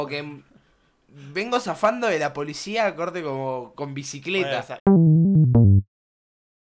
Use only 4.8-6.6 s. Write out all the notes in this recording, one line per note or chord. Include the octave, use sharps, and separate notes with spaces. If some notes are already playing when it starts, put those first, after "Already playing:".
G3
E3
D#3
E3
G3
D#3
B2
A#2
G2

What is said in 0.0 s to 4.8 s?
que mm, vengo zafando de la policía, corte como con bicicleta.